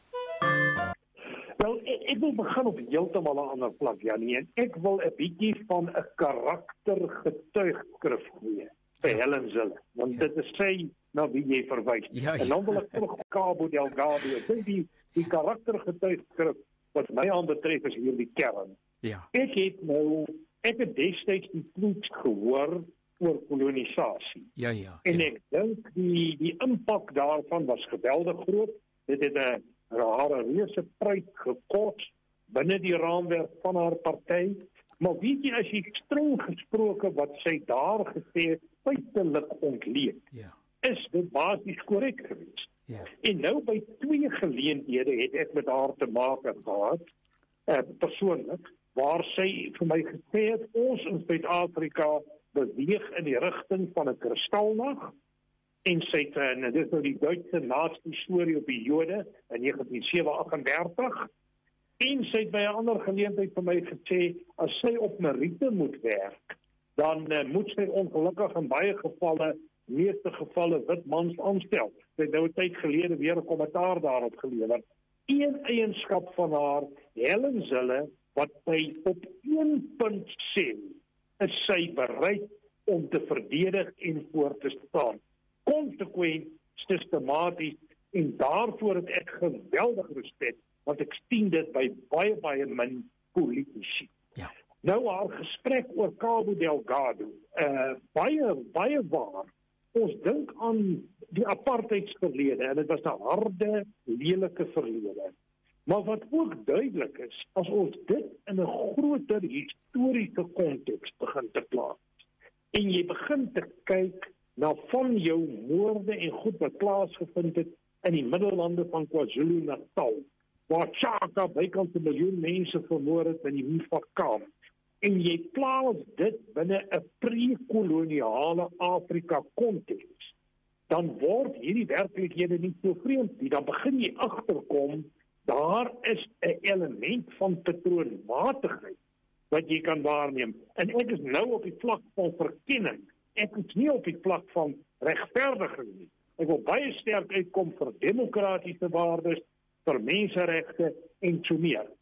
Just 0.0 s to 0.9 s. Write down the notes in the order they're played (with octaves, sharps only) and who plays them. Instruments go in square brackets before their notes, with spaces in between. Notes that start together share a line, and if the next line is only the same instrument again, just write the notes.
[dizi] B4
E5
[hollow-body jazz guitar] D3 F3 [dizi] C5 [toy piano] D6 [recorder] A6
[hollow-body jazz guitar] F#2 D5 F5 [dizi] C6